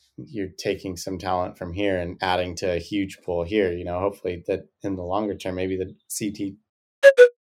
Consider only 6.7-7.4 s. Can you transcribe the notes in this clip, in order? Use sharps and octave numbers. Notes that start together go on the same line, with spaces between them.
C#5
B4